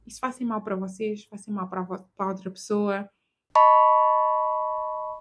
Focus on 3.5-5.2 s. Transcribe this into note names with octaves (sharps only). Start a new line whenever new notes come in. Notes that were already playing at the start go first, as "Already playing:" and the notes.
D#5 A5 B5 C#6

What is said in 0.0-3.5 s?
Isso vai ser mal para vocês, vai ser mal para, para outra pessoa.